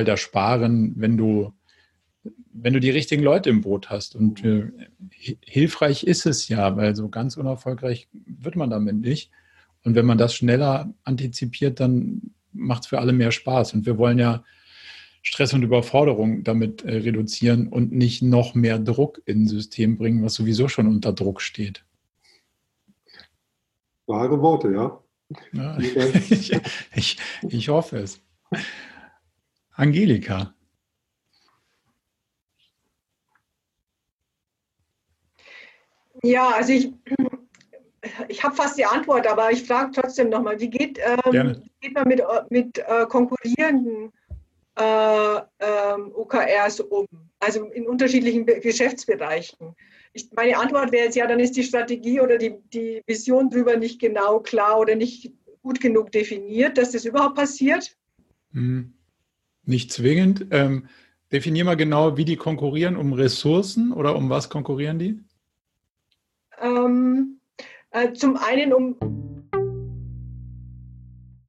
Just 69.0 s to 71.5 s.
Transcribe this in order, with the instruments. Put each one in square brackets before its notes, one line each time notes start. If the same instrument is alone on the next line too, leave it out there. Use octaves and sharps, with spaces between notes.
[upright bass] C#2 D3 [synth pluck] A2
[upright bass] B1 [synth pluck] G4